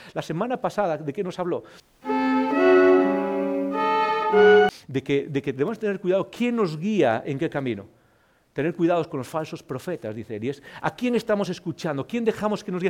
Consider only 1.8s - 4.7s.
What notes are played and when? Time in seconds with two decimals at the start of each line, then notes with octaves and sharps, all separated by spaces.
2.05 C4 A4
2.53 C#4 F#4 E5
3.01 G3
3.74 A4 D#5
4.33 G3 G#4 F#5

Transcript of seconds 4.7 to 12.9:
De que, de que debemos tener cuidado quién nos guía en qué camino. Tener cuidado con los falsos profetas, dice Elías. ¿A quién estamos escuchando? ¿Quién dejamos que nos guíe?